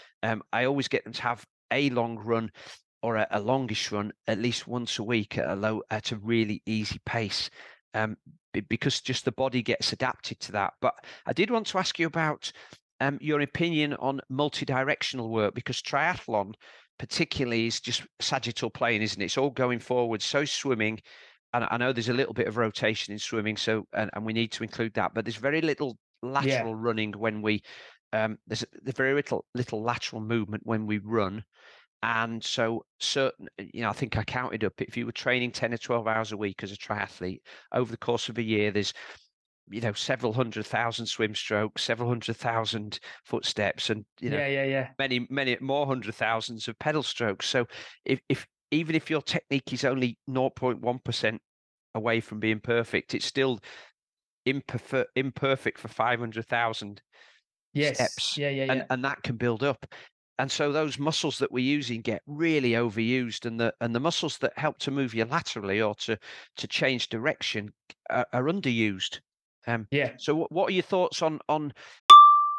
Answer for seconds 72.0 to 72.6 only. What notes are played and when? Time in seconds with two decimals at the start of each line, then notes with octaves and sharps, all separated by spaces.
72.10 D6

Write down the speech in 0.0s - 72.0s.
Um, I always get them to have a long run or a, a longish run at least once a week at a low, at a really easy pace. Um, because just the body gets adapted to that. But I did want to ask you about um, your opinion on multi-directional work because triathlon particularly is just sagittal plane isn't it it's all going forward so swimming and i know there's a little bit of rotation in swimming so and, and we need to include that but there's very little lateral yeah. running when we um, there's, there's very little little lateral movement when we run and so certain you know i think i counted up if you were training 10 or 12 hours a week as a triathlete over the course of a year there's you know several hundred thousand swim strokes several hundred thousand footsteps and you know yeah yeah yeah. many many more hundred thousands of pedal strokes. So if if even if your technique is only 0.1% away from being perfect it's still imperfect imperfect for 500,000 yes. steps. Yeah yeah yeah. and, and that can build up and so those muscles that we're using get really overused and the and the muscles that help to move you laterally or to to change direction are, are underused um, yeah. So, what are your thoughts on on